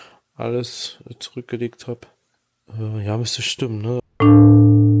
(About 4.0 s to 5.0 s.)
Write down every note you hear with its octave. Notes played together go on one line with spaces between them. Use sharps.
A2 D4